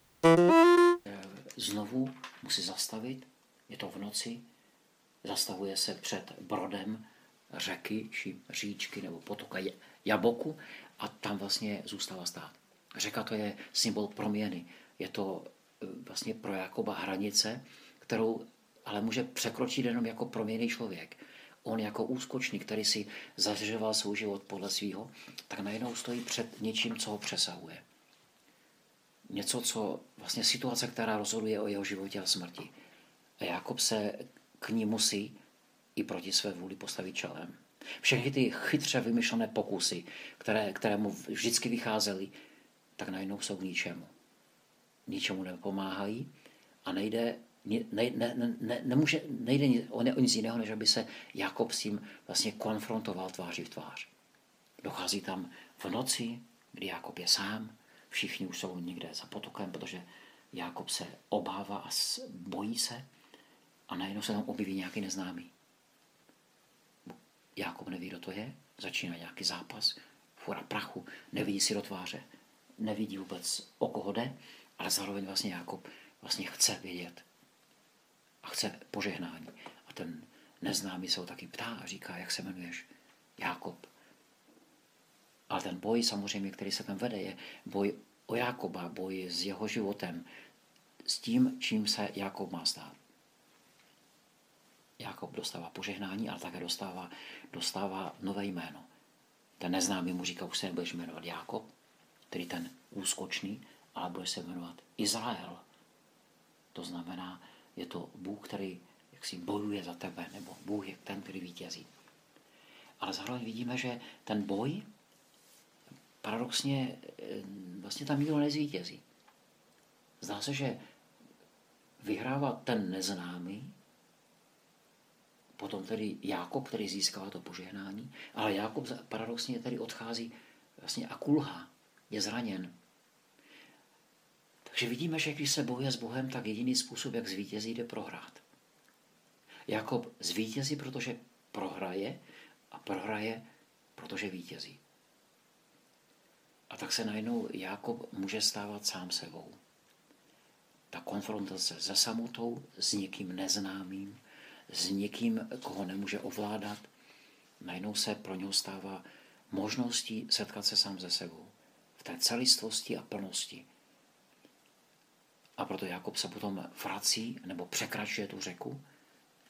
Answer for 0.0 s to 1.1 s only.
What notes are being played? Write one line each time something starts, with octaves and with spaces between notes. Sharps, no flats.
E3
F3
E4
F4
F4